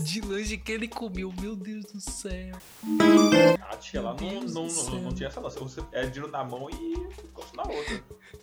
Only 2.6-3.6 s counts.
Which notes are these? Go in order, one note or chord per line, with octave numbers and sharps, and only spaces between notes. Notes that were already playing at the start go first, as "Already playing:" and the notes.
A3 D#4
G#3 E4
D6
E3 D4 C5